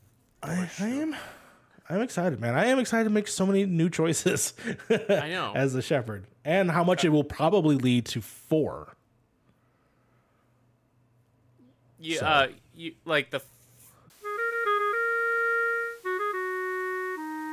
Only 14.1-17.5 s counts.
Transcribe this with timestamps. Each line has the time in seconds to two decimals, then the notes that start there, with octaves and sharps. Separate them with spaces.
14.24 G#4
14.38 A#4
14.52 A#4
14.66 G#4
14.79 G#4
14.93 A#4
16.05 F#4
16.19 G#4
16.33 F#4
17.17 D#4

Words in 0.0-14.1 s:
I, I am I'm excited, man. I am excited to make so many new choices I know. as a Shepard. And how much it will probably lead to four. You, So- uh, you like the f-